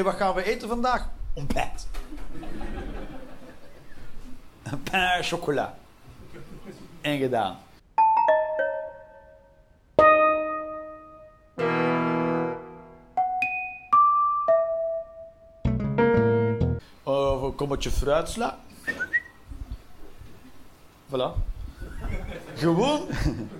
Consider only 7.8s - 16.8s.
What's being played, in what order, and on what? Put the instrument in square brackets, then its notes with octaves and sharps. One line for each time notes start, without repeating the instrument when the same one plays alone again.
[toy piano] A5
A#5
D#5
C#5
[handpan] D#5
[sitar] B2 A#3 [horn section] E3 B3
[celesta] F#5
D#7
D6
E5
[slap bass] B1 A3
C#3 G#3
[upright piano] A#3
[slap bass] A2 G3
E2 B2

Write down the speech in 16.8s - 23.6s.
Of een kommetje fruitsla. Voilà. Gewoon,